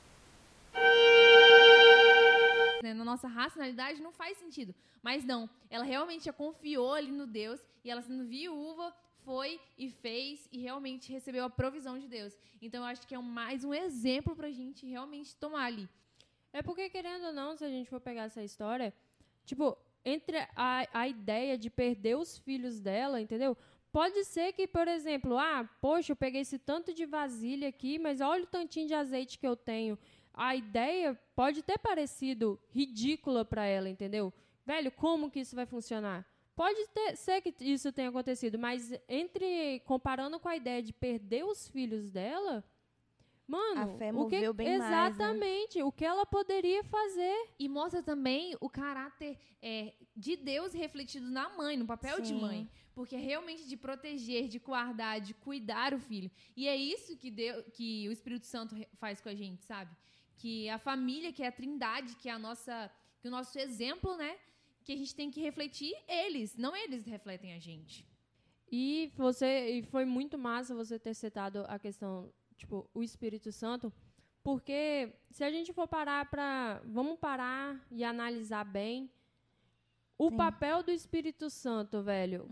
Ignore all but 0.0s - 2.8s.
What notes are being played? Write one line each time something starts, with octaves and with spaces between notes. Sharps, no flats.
A#4 G5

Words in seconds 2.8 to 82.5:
né? Na nossa racionalidade não faz sentido. Mas não, ela realmente já confiou ali no Deus e ela sendo viúva foi e fez e realmente recebeu a provisão de Deus. Então eu acho que é mais um exemplo pra gente realmente tomar ali. É porque, querendo ou não, se a gente for pegar essa história, tipo, entre a, a ideia de perder os filhos dela, entendeu? Pode ser que, por exemplo, ah, poxa, eu peguei esse tanto de vasilha aqui, mas olha o tantinho de azeite que eu tenho. A ideia pode ter parecido ridícula para ela, entendeu? Velho, como que isso vai funcionar? Pode ter, ser que isso tenha acontecido, mas entre comparando com a ideia de perder os filhos dela, mano, A fé o que moveu bem mais, né? exatamente o que ela poderia fazer? E mostra também o caráter é, de Deus refletido na mãe, no papel de Sim. mãe. Porque é realmente de proteger, de guardar, de cuidar o filho. E é isso que, Deus, que o Espírito Santo faz com a gente, sabe? Que a família, que é a trindade, que é a nossa, que o nosso exemplo, né? Que a gente tem que refletir eles, não eles refletem a gente. E você e foi muito massa você ter citado a questão, tipo, o Espírito Santo, porque se a gente for parar para, vamos parar e analisar bem o Sim. papel do Espírito Santo, velho.